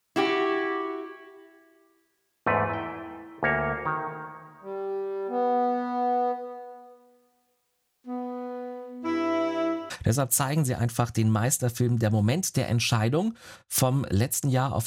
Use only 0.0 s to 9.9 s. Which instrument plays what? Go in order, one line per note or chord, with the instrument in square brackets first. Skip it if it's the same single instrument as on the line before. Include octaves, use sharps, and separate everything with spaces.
[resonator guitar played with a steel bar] E4 F#4 G4
[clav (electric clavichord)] E2 G#2 A3 B4
E4 G5
D2 A#3 C#5
D#3
[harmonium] G3
B3
[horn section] B3
G2 E4